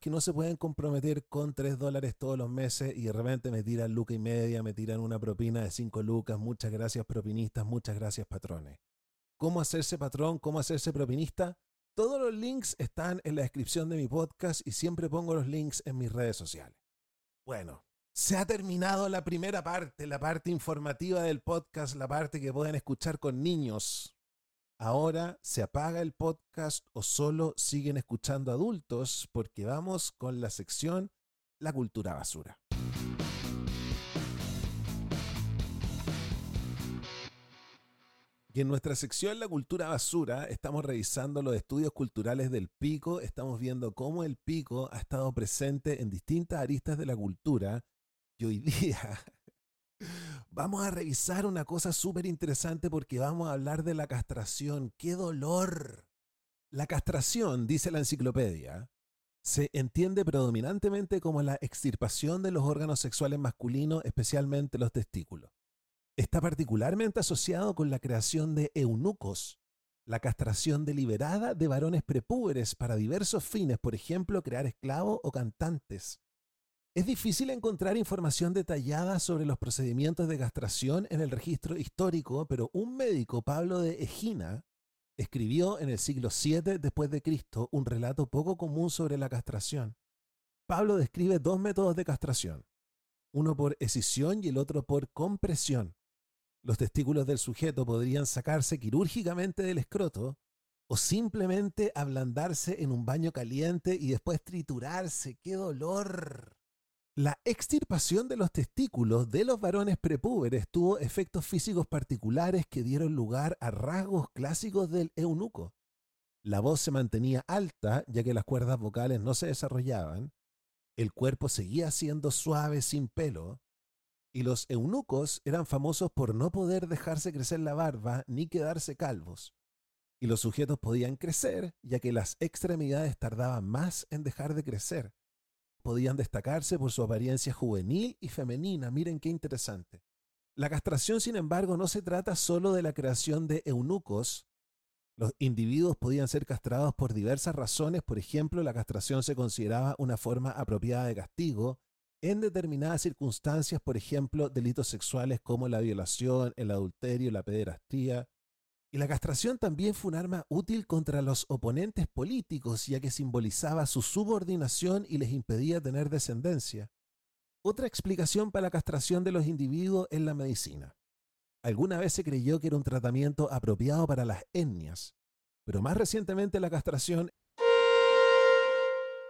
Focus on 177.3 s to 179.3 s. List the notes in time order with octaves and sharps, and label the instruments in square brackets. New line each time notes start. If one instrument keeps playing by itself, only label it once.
[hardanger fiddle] A#4 C5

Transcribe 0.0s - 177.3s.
que no se pueden comprometer con 3 dólares todos los meses y de repente me tiran luca y media, me tiran una propina de 5 lucas. Muchas gracias propinistas, muchas gracias patrones. ¿Cómo hacerse patrón? ¿Cómo hacerse propinista? Todos los links están en la descripción de mi podcast y siempre pongo los links en mis redes sociales. Bueno, se ha terminado la primera parte, la parte informativa del podcast, la parte que pueden escuchar con niños. Ahora se apaga el podcast o solo siguen escuchando adultos porque vamos con la sección La cultura basura. Y en nuestra sección La Cultura Basura estamos revisando los estudios culturales del pico, estamos viendo cómo el pico ha estado presente en distintas aristas de la cultura. Y hoy día vamos a revisar una cosa súper interesante porque vamos a hablar de la castración. ¡Qué dolor! La castración, dice la enciclopedia, se entiende predominantemente como la extirpación de los órganos sexuales masculinos, especialmente los testículos está particularmente asociado con la creación de eunucos, la castración deliberada de varones prepúberes para diversos fines, por ejemplo, crear esclavos o cantantes. Es difícil encontrar información detallada sobre los procedimientos de castración en el registro histórico, pero un médico, Pablo de Egina, escribió en el siglo VII después de Cristo un relato poco común sobre la castración. Pablo describe dos métodos de castración, uno por escisión y el otro por compresión. Los testículos del sujeto podrían sacarse quirúrgicamente del escroto o simplemente ablandarse en un baño caliente y después triturarse. ¡Qué dolor! La extirpación de los testículos de los varones prepúberes tuvo efectos físicos particulares que dieron lugar a rasgos clásicos del eunuco. La voz se mantenía alta ya que las cuerdas vocales no se desarrollaban, el cuerpo seguía siendo suave sin pelo, y los eunucos eran famosos por no poder dejarse crecer la barba ni quedarse calvos. Y los sujetos podían crecer, ya que las extremidades tardaban más en dejar de crecer. Podían destacarse por su apariencia juvenil y femenina. Miren qué interesante. La castración, sin embargo, no se trata solo de la creación de eunucos. Los individuos podían ser castrados por diversas razones. Por ejemplo, la castración se consideraba una forma apropiada de castigo en determinadas circunstancias, por ejemplo, delitos sexuales como la violación, el adulterio, la pederastía. Y la castración también fue un arma útil contra los oponentes políticos, ya que simbolizaba su subordinación y les impedía tener descendencia. Otra explicación para la castración de los individuos es la medicina. Alguna vez se creyó que era un tratamiento apropiado para las etnias, pero más recientemente la castración